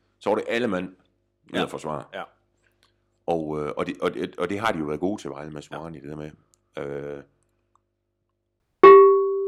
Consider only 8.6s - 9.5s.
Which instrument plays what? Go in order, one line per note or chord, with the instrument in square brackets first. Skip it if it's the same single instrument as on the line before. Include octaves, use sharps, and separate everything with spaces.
[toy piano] G4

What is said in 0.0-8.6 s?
så var det alle mand ned Ja. at forsvare. Ja. Og, øh, og, det, og, det, og det har de jo været gode til Vejle med Somani, ja. det der med. Øh,